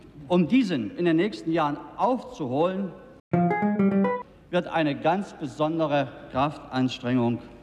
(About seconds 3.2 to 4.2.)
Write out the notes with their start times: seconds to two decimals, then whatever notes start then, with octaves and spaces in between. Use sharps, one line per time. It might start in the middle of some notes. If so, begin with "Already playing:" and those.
3.33 F3
3.50 G#4
3.62 G#3
3.79 G3
3.91 G3
4.04 B4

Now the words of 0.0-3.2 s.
um diesen in den nächsten Jahren aufzuholen,